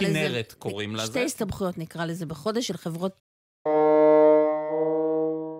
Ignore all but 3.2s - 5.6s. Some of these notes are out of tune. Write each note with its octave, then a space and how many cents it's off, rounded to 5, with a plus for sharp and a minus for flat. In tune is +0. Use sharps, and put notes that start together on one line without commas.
D#3 -30
D#3 +30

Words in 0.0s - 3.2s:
כן, רום כנרת קוראים לזה. שתי הסתבכויות נקרא לזה בחודש של חברות...